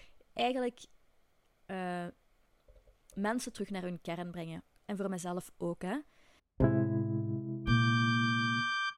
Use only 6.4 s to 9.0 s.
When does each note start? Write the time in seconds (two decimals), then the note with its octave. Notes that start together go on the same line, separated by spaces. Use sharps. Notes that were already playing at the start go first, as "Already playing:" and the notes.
6.60 A2 C3 G#3 C#4 E4
7.67 A#2 A#3 D6 G6